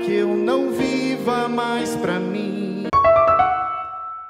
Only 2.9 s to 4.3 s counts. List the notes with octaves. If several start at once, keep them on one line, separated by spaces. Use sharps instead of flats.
C#6
E5
D6
E6
F#5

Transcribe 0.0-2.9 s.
que eu não viva mais para mim.